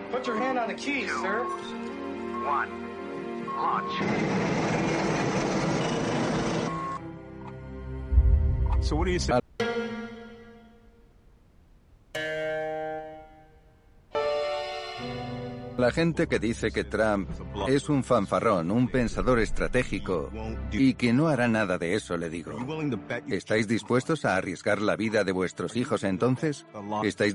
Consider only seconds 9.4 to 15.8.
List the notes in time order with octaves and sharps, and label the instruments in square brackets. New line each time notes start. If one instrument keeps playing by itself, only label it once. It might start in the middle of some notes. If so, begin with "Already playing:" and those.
[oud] A#3
[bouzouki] D#3
[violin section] F#4 F5 F#5 [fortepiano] A4 [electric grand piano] D5
[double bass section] A1 C3 B3